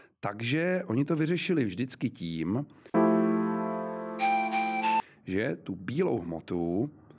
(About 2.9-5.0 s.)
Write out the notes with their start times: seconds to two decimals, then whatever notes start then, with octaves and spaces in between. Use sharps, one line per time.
2.94 F3 A3 E4 G4
4.20 G5
4.52 G5
4.82 A5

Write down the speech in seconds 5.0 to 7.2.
že tu bílou hmotu